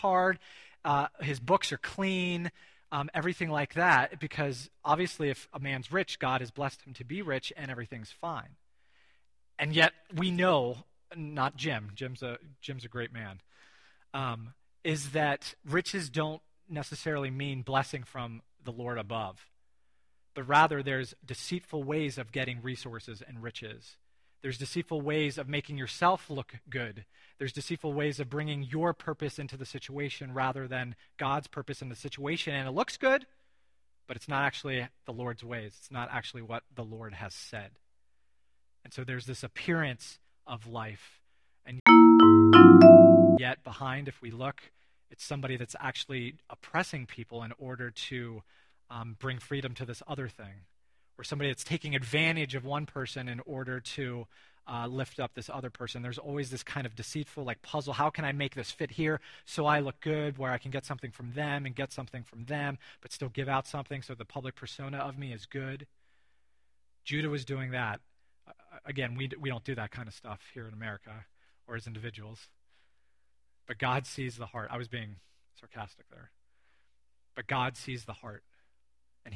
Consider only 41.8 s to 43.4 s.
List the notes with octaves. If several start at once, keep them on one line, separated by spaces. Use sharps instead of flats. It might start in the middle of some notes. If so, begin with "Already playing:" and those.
A#3 E4
G#2 E4
F3 F#3 C4 D4 E4 F4
E5